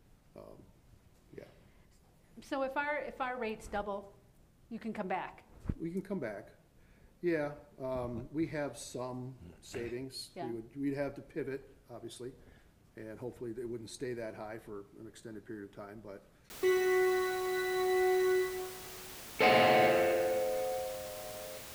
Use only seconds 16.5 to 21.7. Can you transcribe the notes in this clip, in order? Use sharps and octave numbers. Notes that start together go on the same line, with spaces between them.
F#4 B6
A4 C5 D#5 F#5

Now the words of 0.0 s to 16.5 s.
Um, Yeah, So if our, if our rates double, you can come back. we can come back. Yeah, um, we have some savings. We Yeah. would, we'd have to pivot, obviously, and hopefully it wouldn't stay that high for an extended period of time, but,